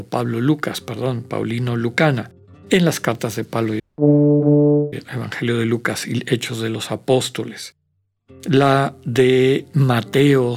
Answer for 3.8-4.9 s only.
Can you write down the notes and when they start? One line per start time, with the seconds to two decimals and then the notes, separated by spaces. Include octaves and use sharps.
4.00 D3
4.42 D3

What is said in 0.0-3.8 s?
Pablo Lucas, perdón, Paulino Lucana, en las cartas de Pablo y